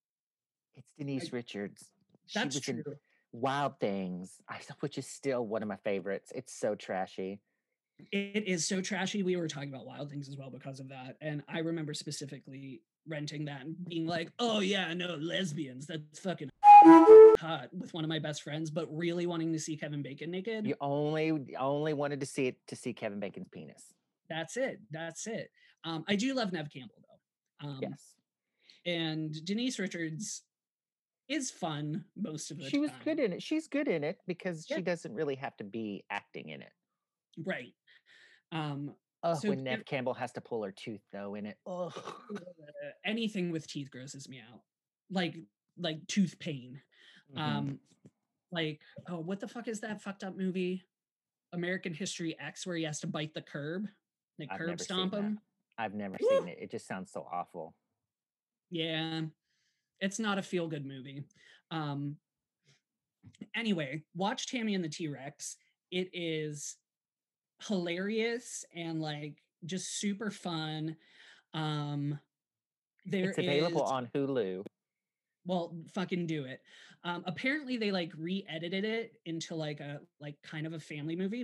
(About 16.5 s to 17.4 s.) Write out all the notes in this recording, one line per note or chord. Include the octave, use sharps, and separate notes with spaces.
G#5
E4
A4